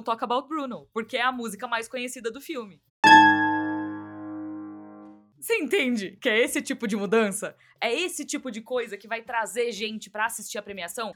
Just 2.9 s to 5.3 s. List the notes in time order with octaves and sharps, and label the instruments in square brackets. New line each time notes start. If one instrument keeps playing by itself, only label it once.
[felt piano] G#2 D#3 [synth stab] A5 G#6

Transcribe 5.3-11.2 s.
Você entende que é esse tipo de mudança? É esse tipo de coisa que vai trazer gente pra assistir a premiação?